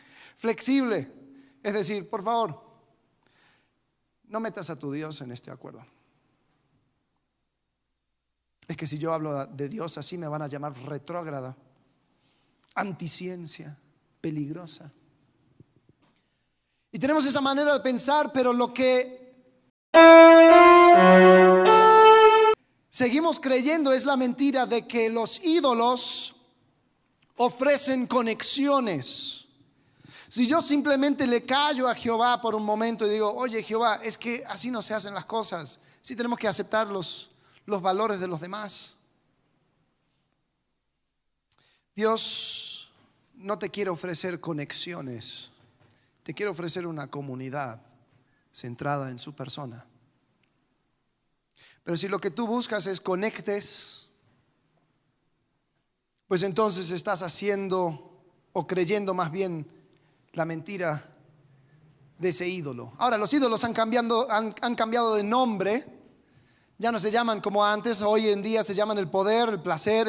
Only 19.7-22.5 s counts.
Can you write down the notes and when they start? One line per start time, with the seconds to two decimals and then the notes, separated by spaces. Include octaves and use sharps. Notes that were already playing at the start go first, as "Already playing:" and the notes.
19.94 E4
20.49 F4
20.96 F#3
21.65 A4